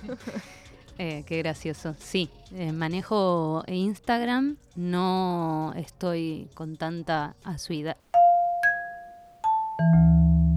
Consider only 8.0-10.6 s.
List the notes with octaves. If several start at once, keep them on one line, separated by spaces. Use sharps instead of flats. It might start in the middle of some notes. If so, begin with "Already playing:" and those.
F5
G#6
A5
E3
D2